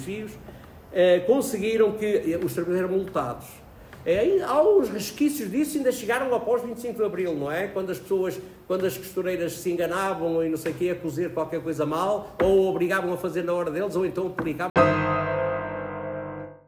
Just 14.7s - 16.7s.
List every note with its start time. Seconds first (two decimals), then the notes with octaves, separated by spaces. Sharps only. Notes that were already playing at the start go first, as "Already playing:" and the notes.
14.76 G1 D#3 C5 E5 D#6